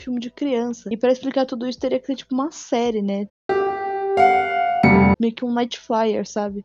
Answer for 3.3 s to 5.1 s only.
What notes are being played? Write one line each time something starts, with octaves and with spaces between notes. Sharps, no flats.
G4
F5 F#5
F1 G3 C#7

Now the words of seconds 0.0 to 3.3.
filme de criança. E pra explicar tudo isso, teria que ser tipo uma série, né?